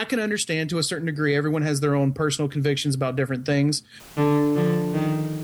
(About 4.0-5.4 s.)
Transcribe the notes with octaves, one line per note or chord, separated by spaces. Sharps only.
D3
D3 F3
D#3